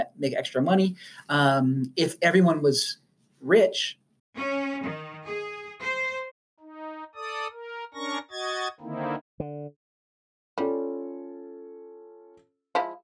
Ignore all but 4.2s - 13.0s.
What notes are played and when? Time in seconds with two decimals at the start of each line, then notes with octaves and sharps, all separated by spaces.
4.36 C#4
4.84 D#3
5.26 G#4
5.82 C5
6.60 D#4
7.15 A4 D5 D#6
7.52 A#4
7.94 C#4 D4 A#4 C#6 A#6
8.31 F#4 D#5 G#6 A6
8.80 D3 D#3 A#3 C4 D#4 E4
9.40 D3
10.58 G3 C#4 F4 A4
12.75 F3 G#3 E4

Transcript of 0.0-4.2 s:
to make extra money. Um, if everyone was rich,